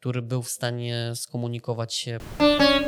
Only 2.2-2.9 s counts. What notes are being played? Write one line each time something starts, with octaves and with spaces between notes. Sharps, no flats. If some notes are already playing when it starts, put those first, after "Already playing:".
D4
C#4